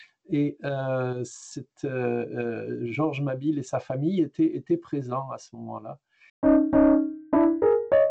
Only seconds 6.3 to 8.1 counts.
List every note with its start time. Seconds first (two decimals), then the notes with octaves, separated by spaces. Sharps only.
6.43 C#4 D#4
6.73 C#4 D#4
7.33 D4 E4
7.62 G#4 A#4
7.92 C#5 D#5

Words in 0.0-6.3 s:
Et Georges Mabille et sa famille étaient, présents à ce moment-là.